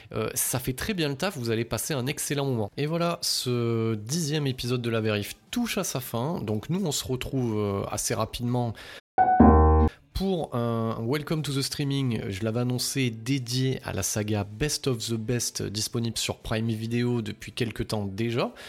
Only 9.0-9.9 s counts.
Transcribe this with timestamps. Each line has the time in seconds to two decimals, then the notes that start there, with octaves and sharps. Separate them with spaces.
9.18 F#5
9.40 D#2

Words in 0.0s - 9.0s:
ça fait très bien le taf, vous allez passer un excellent moment. Et voilà, ce dixième épisode de la vérif touche à sa fin, donc nous on se retrouve assez rapidement